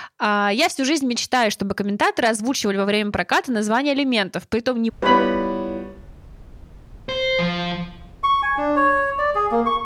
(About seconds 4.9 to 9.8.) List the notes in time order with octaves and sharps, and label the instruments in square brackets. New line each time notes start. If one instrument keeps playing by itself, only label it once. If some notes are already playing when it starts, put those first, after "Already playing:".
[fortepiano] G3 B3 [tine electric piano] E4 F4 C#5 [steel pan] B4 B5
[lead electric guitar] C5
F3
[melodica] C#6
G#5
D4
C#5
D5
G#4
A#3
C#6